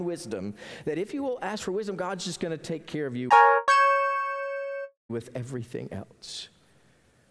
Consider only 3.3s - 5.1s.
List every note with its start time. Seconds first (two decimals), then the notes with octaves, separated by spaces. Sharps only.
3.31 A#4 C#5 G#5 A#5
3.68 C#5 G6 C#7 E7